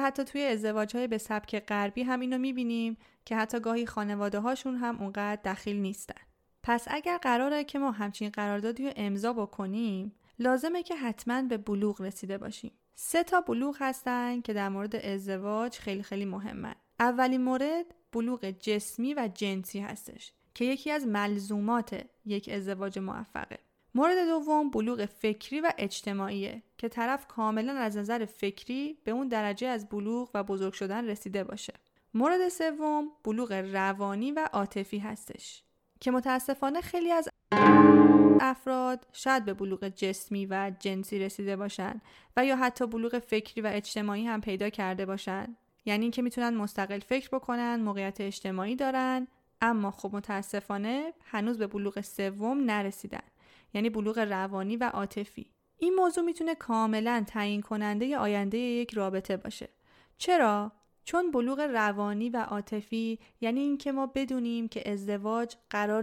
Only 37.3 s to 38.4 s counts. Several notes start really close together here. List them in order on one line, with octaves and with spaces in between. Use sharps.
G#3 C4 D3 G#2